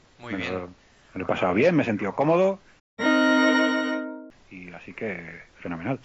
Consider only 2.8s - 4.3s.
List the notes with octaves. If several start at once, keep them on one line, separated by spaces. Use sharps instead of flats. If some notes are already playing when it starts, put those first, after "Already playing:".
C4 D#4 A#4 F#6 A#6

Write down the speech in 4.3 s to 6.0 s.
y así que fenomenal.